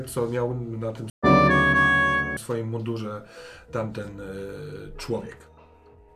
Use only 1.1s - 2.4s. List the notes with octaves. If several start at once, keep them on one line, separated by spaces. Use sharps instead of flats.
D2 C#3 F#3 B3 D#4 D5
C#5
C#5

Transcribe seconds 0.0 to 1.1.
co miał na tym